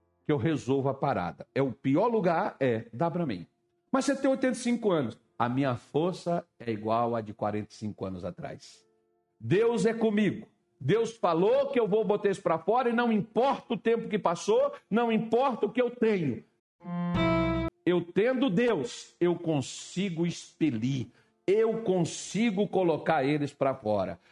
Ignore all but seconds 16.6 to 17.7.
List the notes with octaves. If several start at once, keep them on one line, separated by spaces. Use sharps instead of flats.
F3
B1 F#3 E4